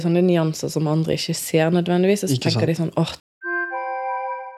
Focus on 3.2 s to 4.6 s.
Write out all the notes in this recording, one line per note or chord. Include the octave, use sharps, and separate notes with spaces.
F4 C6 G6
C5 G5 B5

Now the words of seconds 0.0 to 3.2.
jo sånne nyanser som andre ikke ser nødvendigvis. Og så Ikke tenker sant. de sånn åh,